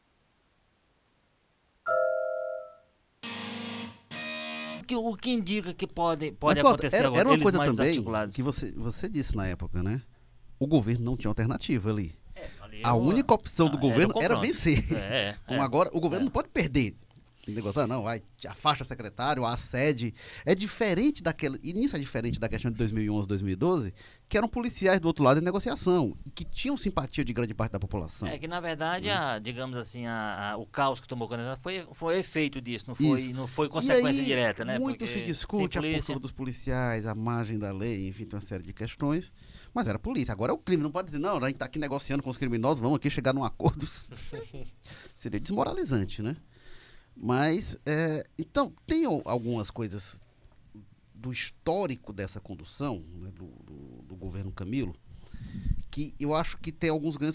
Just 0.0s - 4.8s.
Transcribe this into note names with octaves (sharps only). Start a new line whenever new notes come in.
C5 D#5 E5 E6 F6
G#2 A#3
D#2 D#5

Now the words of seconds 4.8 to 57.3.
que, o que indica que pode, pode Mas, acontecer era, agora, era uma coisa também que você, você disse na época, né? O governo não tinha alternativa ali. É, ali a única opção do ah, governo era, era vencer. É, Como é, agora, o governo não pode perder negociar, não, vai, afasta secretário, a sede. É diferente daquele. E nisso é diferente da questão de 2011, 2012, que eram policiais do outro lado em negociação, que tinham simpatia de grande parte da população. É que, na verdade, né? a, digamos assim, a, a, o caos que tomou conta foi, foi efeito disso, não foi, não foi consequência aí, direta, né? Muito Porque se discute a postura dos policiais, a margem da lei, enfim, tem uma série de questões. Mas era polícia. Agora é o crime, não pode dizer, não, a gente está aqui negociando com os criminosos, vamos aqui chegar num acordo. Seria desmoralizante, né? Mas, é, então, tem algumas coisas do histórico dessa condução, né, do, do, do, governo Camilo, que eu acho que tem alguns ganhos,